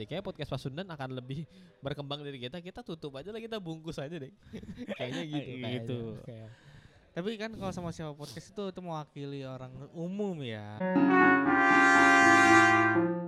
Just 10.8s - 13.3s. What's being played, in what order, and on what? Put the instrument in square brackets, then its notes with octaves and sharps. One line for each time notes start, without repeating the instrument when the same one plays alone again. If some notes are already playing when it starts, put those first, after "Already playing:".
Already playing: [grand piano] F#3
C#3
[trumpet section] F#4
[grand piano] C#3
[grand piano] C#3 [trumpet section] F4 G4
[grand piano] C#3
C#3
A2
A2
A2
F3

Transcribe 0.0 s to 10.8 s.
Kayak podcast Pasundan akan lebih berkembang dari kita. Kita tutup aja lah, kita bungkus aja deh. kayaknya gitu. Gitu. kayaknya. Kayak- Tapi kan kalau sama siapa podcast itu itu mewakili orang umum ya.